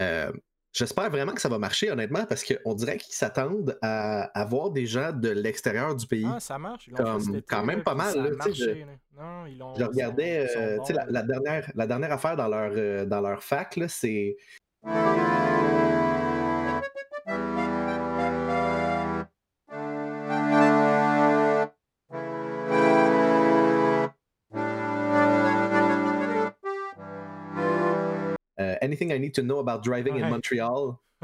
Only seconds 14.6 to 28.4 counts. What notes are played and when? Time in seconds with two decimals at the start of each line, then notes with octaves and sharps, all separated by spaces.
14.84 E2 D3 A3 E4
14.94 A4
15.04 G4
15.16 F4
16.66 C#5
16.81 C#5
16.96 C#5
17.12 D5
17.27 E2 E3 G3 E5
17.57 F5
17.87 G5
18.18 F5
18.48 F5
19.69 D3 A3 D4
20.30 G5
20.51 G5
20.60 A5
22.11 C#3 E3 A3 E4
22.71 G5
24.53 A2 G3 D4
25.14 D5
25.44 C#5
25.74 D5
25.89 C#5
26.05 D5
26.20 C#5
26.28 A#4
26.34 A4
26.65 G4
26.95 G2 E3 G3
27.56 F4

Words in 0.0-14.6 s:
J'espère vraiment que ça va marcher, honnêtement, parce qu'on dirait qu'ils s'attendent à avoir des gens de l'extérieur du pays. Ah, ça marche. Ils comme, quand même pas mal. Là, je, non, ils je regardais euh, la, dernière, la dernière affaire dans leur, euh, dans leur fac, c'est